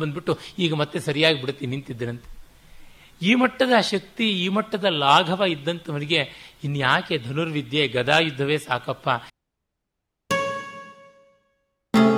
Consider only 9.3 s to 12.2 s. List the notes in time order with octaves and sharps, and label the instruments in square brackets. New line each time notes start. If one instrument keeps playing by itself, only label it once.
[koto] C#5
[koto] C3 C#4 G#4 [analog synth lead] A3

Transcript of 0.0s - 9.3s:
ಬಂದ್ಬಿಟ್ಟು ಈಗ ಮತ್ತೆ ಸರಿಯಾಗಿ ಬಿಡುತ್ತೆ ನಿಂತಿದ್ದರಂತೆ. ಈ ಮಟ್ಟದ ಶಕ್ತಿ, ಈ ಮಟ್ಟದ ಲಾಘವ ಇದ್ದಂಥವನಿಗೆ ಇನ್ಯಾಕೆ ಧನುರ್ವಿದ್ಯೆ, ಗದಾ ಯುದ್ಧವೇ ಸಾಕಪ್ಪ,